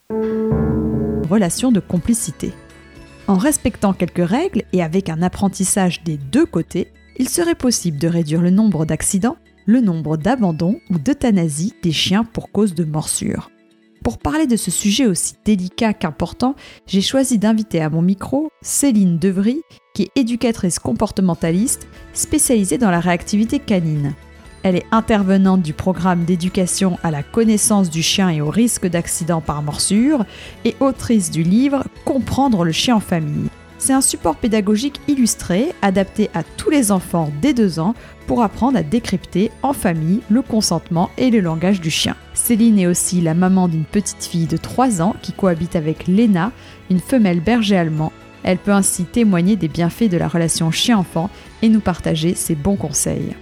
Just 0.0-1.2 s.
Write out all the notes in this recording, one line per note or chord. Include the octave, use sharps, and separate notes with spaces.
A3
A3
D#2
D#2
C#3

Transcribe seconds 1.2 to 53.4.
relation de complicité. En respectant quelques règles et avec un apprentissage des deux côtés, il serait possible de réduire le nombre d'accidents, le nombre d'abandons ou d'euthanasie des chiens pour cause de morsure. Pour parler de ce sujet aussi délicat qu'important, j'ai choisi d'inviter à mon micro Céline Devry, qui est éducatrice comportementaliste spécialisée dans la réactivité canine. Elle est intervenante du programme d'éducation à la connaissance du chien et au risque d'accident par morsure et autrice du livre Comprendre le chien en famille. C'est un support pédagogique illustré adapté à tous les enfants dès 2 ans pour apprendre à décrypter en famille le consentement et le langage du chien. Céline est aussi la maman d'une petite fille de 3 ans qui cohabite avec Lena, une femelle berger allemand elle peut ainsi témoigner des bienfaits de la relation chien-enfant et nous partager ses bons conseils.